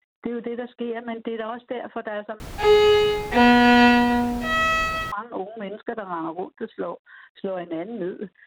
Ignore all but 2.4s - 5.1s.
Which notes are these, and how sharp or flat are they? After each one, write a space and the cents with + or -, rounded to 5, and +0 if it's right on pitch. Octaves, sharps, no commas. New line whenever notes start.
G#4 +15
B3 -35
E5 -35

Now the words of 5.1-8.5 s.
mange unge mennesker, der render rundt og slår, slår hinanden ned